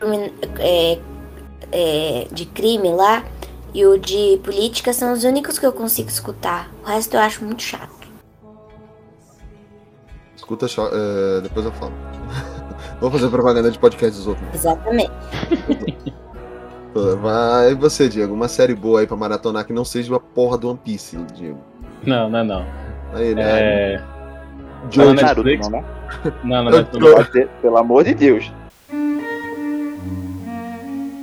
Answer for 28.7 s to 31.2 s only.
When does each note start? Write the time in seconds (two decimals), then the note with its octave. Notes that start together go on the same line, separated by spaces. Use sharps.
28.90 D4
29.22 A#4
29.56 D4
29.99 F#2
30.43 A#3
30.85 C#4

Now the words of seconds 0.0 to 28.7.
é, é, de crime lá e o de política são os únicos que eu consigo escutar. O resto eu acho muito chato. Escuta, é, depois eu falo. Vou fazer propaganda de podcast dos outros. Exatamente. Vai você, Diego. Uma série boa aí pra maratonar que não seja a porra do One Piece, Diego. Não, não, não. Aí, né? É. Jojo. Na Naruto, não, né? Não, não, Eu não, não, pelo amor de Deus.